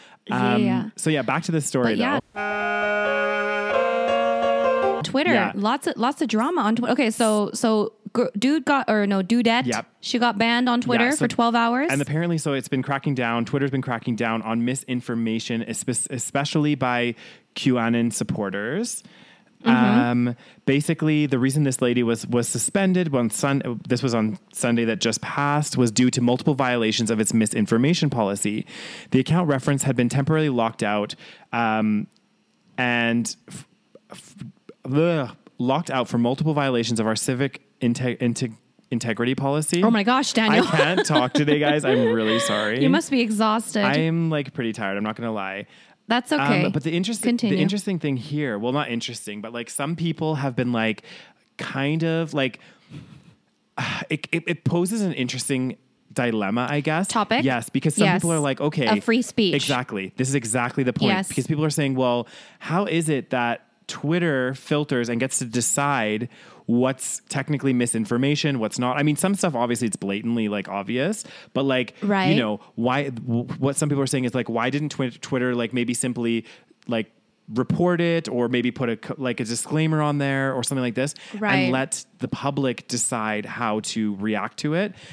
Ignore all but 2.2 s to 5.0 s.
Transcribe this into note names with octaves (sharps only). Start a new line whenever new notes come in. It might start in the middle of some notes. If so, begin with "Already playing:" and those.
G#3 G5
D#5
F5
D#5
C#5
C#5
A#3 C5
C#5
C#5
C5
G4